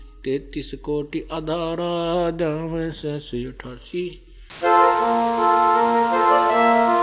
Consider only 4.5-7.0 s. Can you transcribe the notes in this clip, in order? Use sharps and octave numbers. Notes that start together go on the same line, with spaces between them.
F4 A4 C5
A#4
A#3
F4 A4
A#3 A#4
A#4
F4 A4 C5
D5
A#3 E5
F4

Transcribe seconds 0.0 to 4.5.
तैतीस कोटि अधारा जावे से से अठासी।